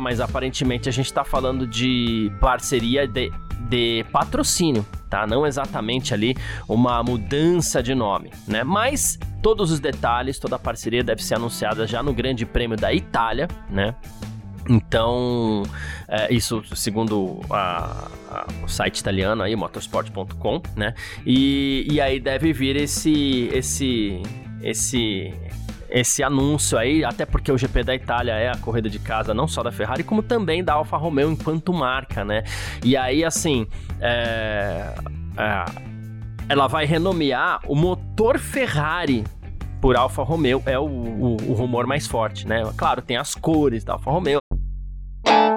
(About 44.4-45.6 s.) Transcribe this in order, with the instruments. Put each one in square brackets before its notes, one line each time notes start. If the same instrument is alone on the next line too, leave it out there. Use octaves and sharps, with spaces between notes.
[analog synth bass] F#1
[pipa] D3 A#3 D4 [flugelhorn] A3 [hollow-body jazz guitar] E5 G#5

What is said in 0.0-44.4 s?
mas aparentemente a gente tá falando de parceria de de patrocínio, tá? Não exatamente ali uma mudança de nome, né? Mas todos os detalhes, toda a parceria deve ser anunciada já no Grande Prêmio da Itália, né? Então, é, isso segundo a, a, o site italiano aí, motorsport.com, né? E, e aí deve vir esse, esse, esse esse anúncio aí, até porque o GP da Itália é a corrida de casa não só da Ferrari, como também da Alfa Romeo enquanto marca, né? E aí, assim, é, é, ela vai renomear o motor Ferrari por Alfa Romeo é o, o, o, rumor mais forte, né? Claro, tem as cores da Alfa Romeo,